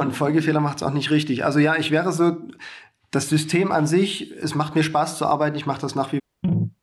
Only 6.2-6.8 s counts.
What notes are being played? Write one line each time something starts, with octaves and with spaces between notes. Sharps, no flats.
A2 E3 F#3